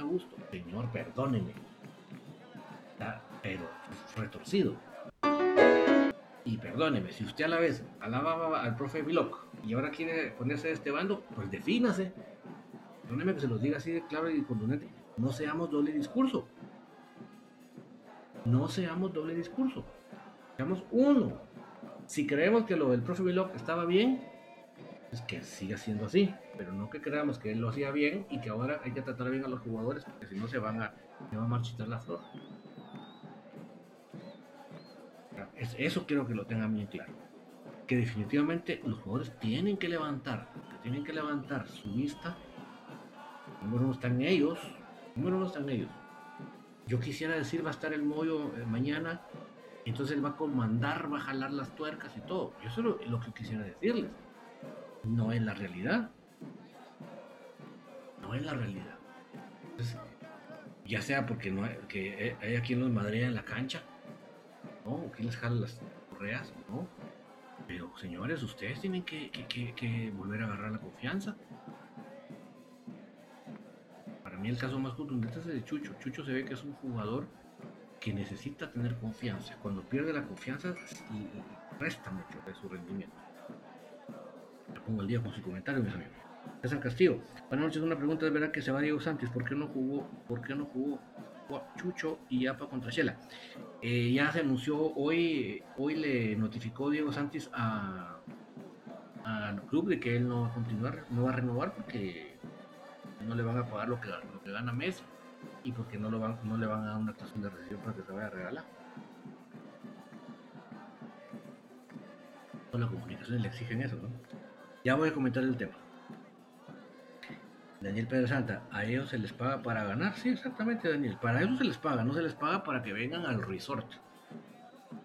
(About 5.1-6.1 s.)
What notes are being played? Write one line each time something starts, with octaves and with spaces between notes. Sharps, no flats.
D4 D6
F#4
B3 E4 G#4 C#5 D#5
C#4 D#4 E4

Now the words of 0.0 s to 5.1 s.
gusto. Señor, perdóneme. Está, pero retorcido.